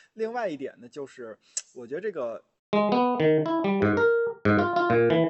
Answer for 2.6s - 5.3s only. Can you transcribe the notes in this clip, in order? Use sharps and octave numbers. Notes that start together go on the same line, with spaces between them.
G#3
B3
D#3
E4
G3
G#2
A#4
G#2
F4
F4
A#2
E3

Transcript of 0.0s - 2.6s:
另外一点呢，就是我觉得这个